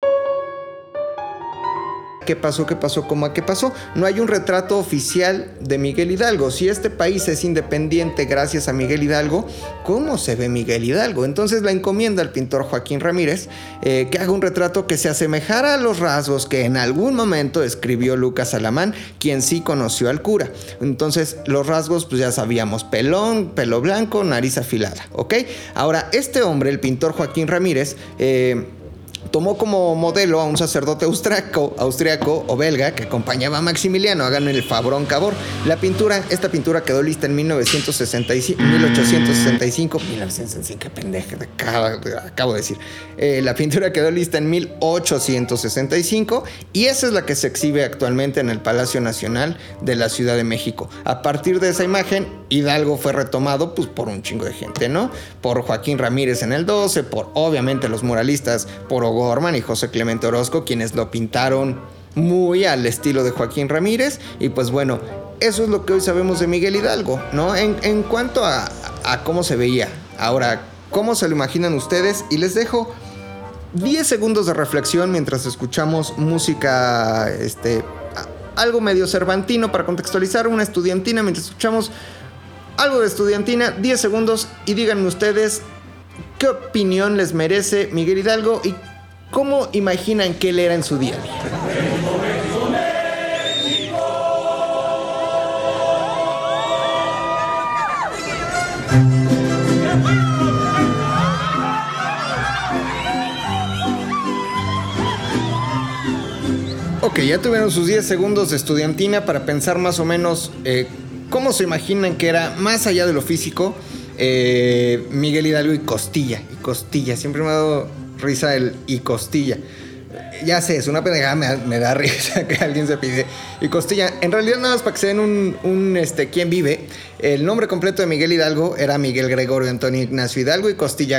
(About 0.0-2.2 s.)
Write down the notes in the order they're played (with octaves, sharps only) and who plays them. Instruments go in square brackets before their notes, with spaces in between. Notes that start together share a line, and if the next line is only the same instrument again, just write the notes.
[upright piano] C#5
C#5
D5
G#5
A#5
A#5
B5
C6